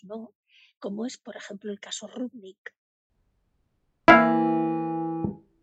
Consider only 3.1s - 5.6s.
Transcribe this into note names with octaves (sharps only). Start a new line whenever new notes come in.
E3 A#3 C4 E4 F5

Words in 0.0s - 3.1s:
¿no? Como es, por ejemplo, el caso Rubnik.